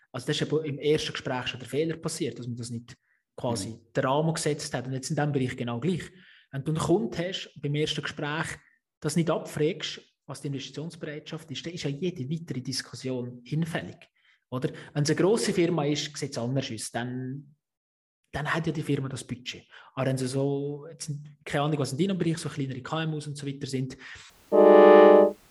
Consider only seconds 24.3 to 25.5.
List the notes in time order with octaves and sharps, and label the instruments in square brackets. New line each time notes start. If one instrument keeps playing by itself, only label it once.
[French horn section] G3 G#3 D#4 F#4 A4 D5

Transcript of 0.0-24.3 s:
Also das ist im ersten Gespräch schon der Fehler passiert, dass man das nicht quasi mhm. den Rahmen gesetzt hat und jetzt in diesem Bereich genau gleich. Wenn du einen Kunden hast, beim ersten Gespräch, das nicht abfragst, was die Investitionsbereitschaft ist, dann ist ja jede weitere Diskussion hinfällig. Oder? Wenn es eine grosse Firma ist, sieht es anders aus. Dann, dann hat ja die Firma das Budget. Aber wenn sie so, jetzt, keine Ahnung, was in deinem Bereich so kleinere KMUs und so weiter sind,